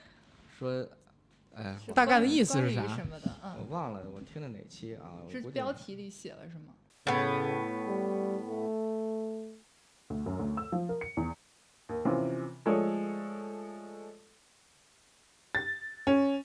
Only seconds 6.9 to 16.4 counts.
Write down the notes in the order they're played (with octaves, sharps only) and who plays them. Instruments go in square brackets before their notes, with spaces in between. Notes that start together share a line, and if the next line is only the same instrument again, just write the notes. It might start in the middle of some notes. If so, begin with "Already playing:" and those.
[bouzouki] A2 B3 [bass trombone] C#3
[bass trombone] G3
A3
[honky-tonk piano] D2
F#2
D2
E6
F3
A#4
C#7
E2
[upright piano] D#2
C3 E3 F3 C4 C#4 F4
F3 G#3 A3 A4 C#5 D5
[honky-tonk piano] A6
C#4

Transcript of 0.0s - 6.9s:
说，哎，是大概的意思是啥什么的？我嗯，忘了，我听的哪期啊？我是标题里写了是吗？